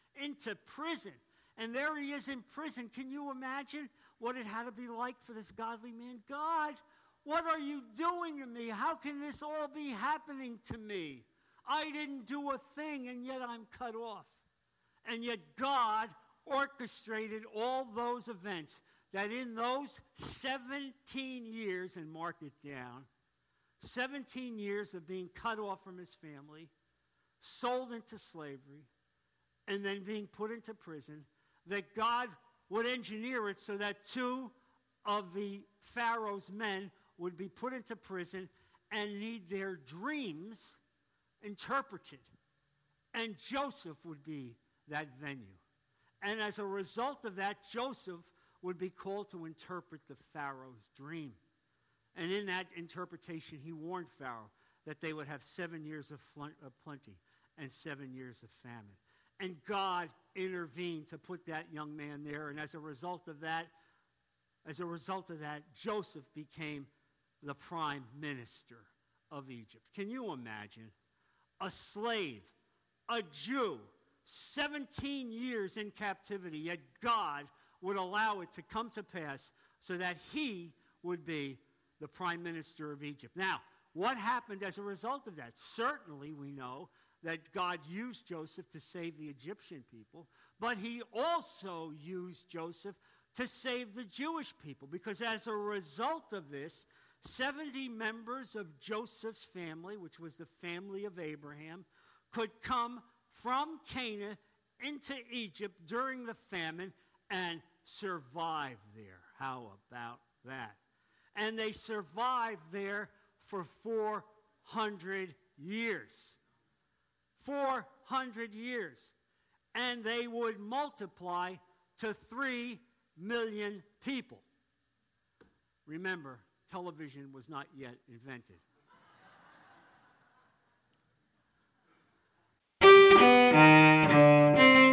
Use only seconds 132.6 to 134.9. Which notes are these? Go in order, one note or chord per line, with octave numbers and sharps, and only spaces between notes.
G4
B3
D#3
D3
C4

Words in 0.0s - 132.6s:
Into prison. And there he is in prison. Can you imagine what it had to be like for this godly man? God, what are you doing to me? How can this all be happening to me? I didn't do a thing, and yet I'm cut off. And yet God orchestrated all those events that in those 17 years, and mark it down, 17 years of being cut off from his family, sold into slavery, and then being put into prison, that God would engineer it so that two of the Pharaoh's men would be put into prison and need their dreams interpreted. And Joseph would be that venue. And as a result of that, Joseph would be called to interpret the Pharaoh's dream. And in that interpretation, he warned Pharaoh that they would have seven years of plenty and seven years of famine. And God intervened to put that young man there. And as a result of that, as a result of that, Joseph became the prime minister of Egypt. Can you imagine? A slave, a Jew, 17 years in captivity, yet God would allow it to come to pass so that he would be the prime minister of Egypt. Now, what happened as a result of that? Certainly, we know that God used Joseph to save the Egyptian people, but he also used Joseph to save the Jewish people because as a result of this, 70 members of Joseph's family, which was the family of Abraham, could come from Canaan into Egypt during the famine and survive there. How about that? And they survived there for 400 years. 400 years. And they would multiply to 3 million people. Remember, television was not yet invented.